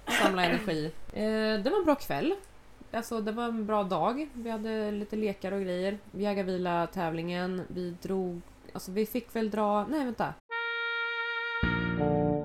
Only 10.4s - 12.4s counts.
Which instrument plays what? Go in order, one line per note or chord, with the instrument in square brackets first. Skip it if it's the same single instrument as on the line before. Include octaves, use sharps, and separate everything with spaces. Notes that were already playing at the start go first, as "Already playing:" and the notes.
[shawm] A#4
[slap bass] A#1 D#2
[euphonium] D3